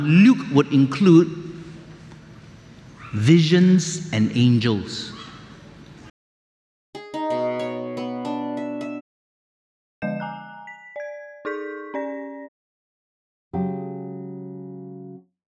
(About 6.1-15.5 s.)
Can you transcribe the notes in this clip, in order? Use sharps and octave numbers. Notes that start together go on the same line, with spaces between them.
G#4
D#4
B2
C#5
B3
D4
E5
E5
D3 F3 G#3 D#5 G6 E7
G#5 A#5 F#6
B6
D5 G#6
D#4 G#4 C#6 G6 B6
C#4 D5 A#6
C#3 F#3 G#3 G4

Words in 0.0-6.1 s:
Luke would include visions and angels.